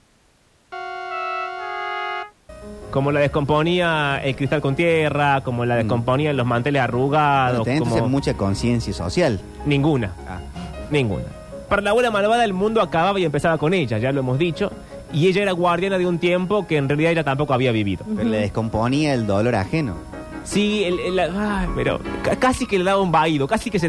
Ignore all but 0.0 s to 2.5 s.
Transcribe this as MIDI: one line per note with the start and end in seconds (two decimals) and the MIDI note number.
0.72 2.22 66
0.72 2.22 77
1.11 1.46 76
1.58 2.27 68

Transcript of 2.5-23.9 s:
Como la descomponía el cristal con tierra, como la descomponían los manteles arrugados, Bueno, como... mucha conciencia social. Ninguna. Ah. Ninguna. Para la abuela malvada el mundo acababa y empezaba con ella, ya lo hemos dicho. Y ella era guardiana de un tiempo que en realidad ella tampoco había vivido. Pero le descomponía el dolor ajeno. Sí, el- el- ay, pero ca- casi que le daba un vaído, casi que se